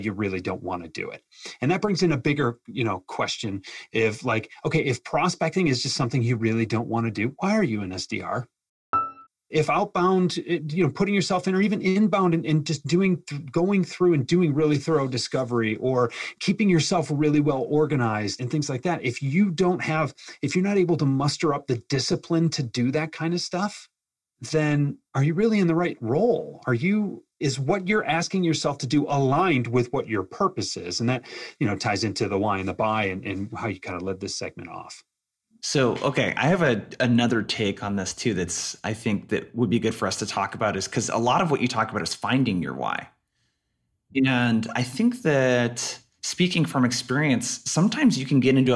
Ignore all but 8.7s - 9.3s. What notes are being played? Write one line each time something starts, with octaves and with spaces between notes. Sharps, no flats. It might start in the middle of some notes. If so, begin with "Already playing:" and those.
E6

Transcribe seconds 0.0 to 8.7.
you really don't want to do it. And that brings in a bigger you know question if like okay if prospecting is just something you really don't want to do why are you an sdr